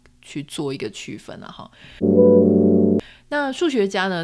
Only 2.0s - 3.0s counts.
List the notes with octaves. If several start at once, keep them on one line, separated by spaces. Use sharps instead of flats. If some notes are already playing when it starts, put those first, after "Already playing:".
Already playing: G2 F#3 A3
B4